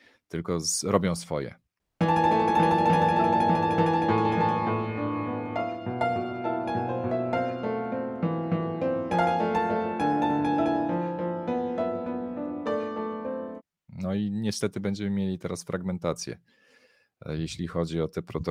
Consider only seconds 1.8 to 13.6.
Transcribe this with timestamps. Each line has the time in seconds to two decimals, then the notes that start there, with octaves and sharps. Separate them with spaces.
2.01 E3 G#5
2.08 A5
2.16 G#5
2.24 A5
2.31 A3 G#5
2.40 A5
2.48 G#5
2.55 A5
2.60 E3 G#5
2.71 A5
2.78 G#5
2.86 A5
2.89 E3 G#5
3.02 A5
3.09 G#5
3.16 A5
3.19 E4 G#5
3.33 A5
3.40 G#5
3.48 E3 A5
3.55 G#5
3.63 A5
3.71 G#5
3.78 E3 A5
3.86 G#5
3.93 A5
4.02 G#5
4.08 A2 A5
4.18 G#5
4.25 A5
4.32 G#5
4.37 E3 A5
4.49 G#5
4.67 A2
4.97 D4
5.27 B3
5.56 E4 F5
5.86 B2
6.01 F5
6.16 B2
6.44 E4 A5
6.67 G#5
6.75 B2
6.89 C5
7.04 B2
7.11 E5
7.33 C4 F5
7.63 A3
7.92 C4
8.23 E3
8.52 E3
8.82 C4
9.11 F3 G#5
9.19 F5
9.27 G#5
9.40 A3
9.55 A5
9.70 A3
10.00 D3 G#5
10.22 A5
10.30 D3
10.45 G#5
10.58 E4
10.66 G#5
10.89 F3
11.19 F3
11.48 B3
11.78 B3 E5
12.06 B3
12.37 D4
12.66 A3 D5
12.96 A3
13.25 C4